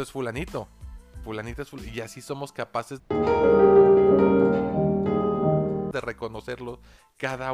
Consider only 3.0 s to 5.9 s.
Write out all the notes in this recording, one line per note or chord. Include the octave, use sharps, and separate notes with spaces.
D#2 G#4
A#4
C#3 G3 C#4 G#4
G4
D#2 G4
G#4
C#3 G3 C#4
A#4
D#2
D#3 G3
D#2 G#4
D#3 G3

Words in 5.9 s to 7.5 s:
de reconocerlo cada